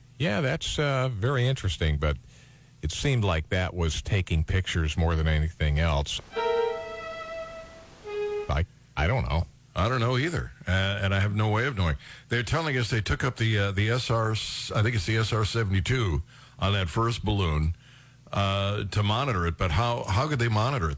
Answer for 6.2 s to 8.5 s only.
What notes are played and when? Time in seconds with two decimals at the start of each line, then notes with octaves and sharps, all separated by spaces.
6.33 A4 A#4 E5 G5
6.68 E5
8.07 G#4